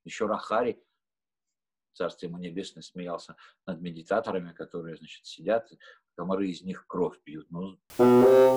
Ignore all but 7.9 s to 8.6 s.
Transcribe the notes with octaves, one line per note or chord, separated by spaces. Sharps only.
B2
C3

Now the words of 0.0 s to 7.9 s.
Еще Рахари, царство ему небесное, смеялся над медитаторами, которые, значит, сидят, комары из них кровь пьют. Ну,